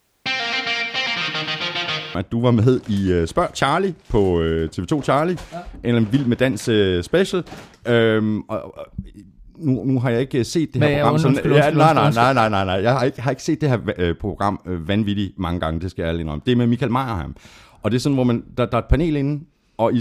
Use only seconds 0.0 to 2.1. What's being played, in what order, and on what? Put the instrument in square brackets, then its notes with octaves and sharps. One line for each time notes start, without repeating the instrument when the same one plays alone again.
[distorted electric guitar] C4
A#3
C4
A#3
C4
A#3
F3
D#3
D#3
D#3
F3
F3
D#3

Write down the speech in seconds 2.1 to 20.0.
at du var med i uh, Spørg Charlie på uh, TV2 Charlie. Ja. En eller anden vild med dans uh, special. Øhm, og, og, nu, nu har jeg ikke set det her Men, program. undskyld, sådan- undskyld, ja, nej, nej, nej, nej, nej, nej. Jeg har ikke, har ikke set det her øh, program øh, vanvittigt mange gange, det skal jeg ærligt indrømme. Det er med Michael Meyerheim. Og det er sådan, hvor man, der, der er et panel inde, og I